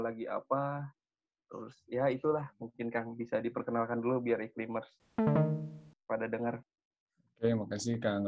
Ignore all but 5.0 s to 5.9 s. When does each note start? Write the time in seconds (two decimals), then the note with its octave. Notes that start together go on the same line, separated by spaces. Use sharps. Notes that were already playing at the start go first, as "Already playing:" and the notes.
5.18 A3
5.27 D3
5.36 D#3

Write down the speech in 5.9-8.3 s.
pada dengar. Oke, makasih Kang